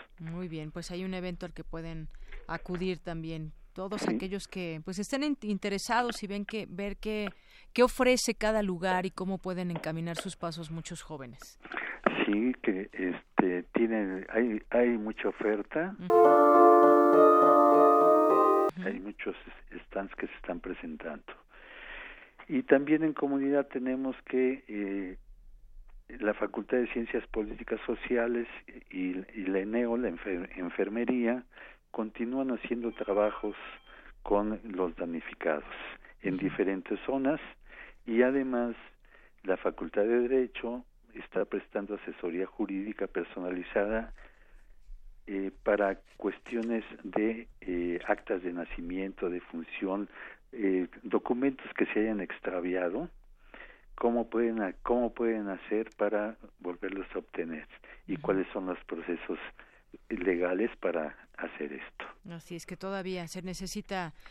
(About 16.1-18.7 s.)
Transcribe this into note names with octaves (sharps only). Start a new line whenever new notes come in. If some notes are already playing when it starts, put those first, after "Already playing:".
Already playing: F4 A4
D4
F4 A4
D4
A4 D#5
D4
A4 D#5
D#4
G4 C5 D#5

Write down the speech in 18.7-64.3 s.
hay muchos stands que se están presentando. Y también en comunidad tenemos que eh, la Facultad de Ciencias Políticas Sociales y, la ENEO, la enfermería, continúan haciendo trabajos con los damnificados en diferentes zonas y además la Facultad de Derecho está prestando asesoría jurídica personalizada eh, para cuestiones de eh, actas de nacimiento, de función, eh, documentos que se hayan extraviado cómo pueden cómo pueden hacer para volverlos a obtener y cuáles son los procesos legales para hacer esto. Así es que todavía se necesita